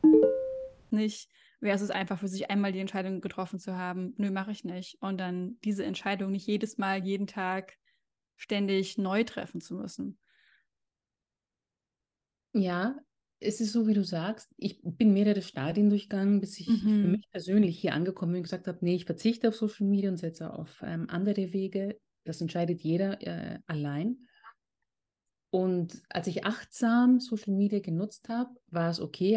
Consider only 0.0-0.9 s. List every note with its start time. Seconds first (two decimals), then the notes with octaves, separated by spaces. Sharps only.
0.04 D#4
0.13 A4
0.23 C5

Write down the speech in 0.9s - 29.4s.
nicht, versus einfach für sich einmal die Entscheidung getroffen zu haben, nö, mache ich nicht. Und dann diese Entscheidung nicht jedes Mal, jeden Tag ständig neu treffen zu müssen. Ja, es ist so, wie du sagst, ich bin mehrere Stadien durchgegangen, bis ich mhm. für mich persönlich hier angekommen bin und gesagt habe, nee, ich verzichte auf Social Media und setze auf ähm, andere Wege. Das entscheidet jeder äh, allein. Und als ich achtsam Social Media genutzt habe, war es okay.